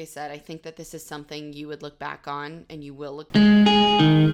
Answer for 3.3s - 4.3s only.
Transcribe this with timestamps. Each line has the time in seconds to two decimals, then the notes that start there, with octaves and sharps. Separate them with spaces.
3.35 G#3
3.66 G#4
3.99 D#3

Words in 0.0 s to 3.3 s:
said, I think that this is something you would look back on and you will look